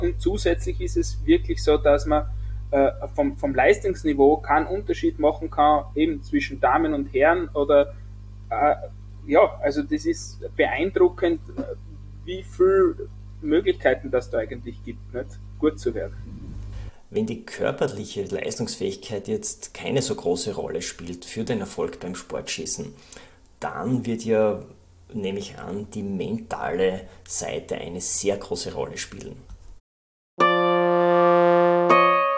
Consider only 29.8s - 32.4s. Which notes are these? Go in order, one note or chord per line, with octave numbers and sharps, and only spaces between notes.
F3 D5
C#5 D#5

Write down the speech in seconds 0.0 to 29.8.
Und zusätzlich ist es wirklich so, dass man äh, vom, vom Leistungsniveau keinen Unterschied machen kann, eben zwischen Damen und Herren oder äh, ja, also das ist beeindruckend, wie viel Möglichkeiten das da eigentlich gibt, nicht? gut zu werden. Wenn die körperliche Leistungsfähigkeit jetzt keine so große Rolle spielt für den Erfolg beim Sportschießen, dann wird ja, nehme ich an, die mentale Seite eine sehr große Rolle spielen.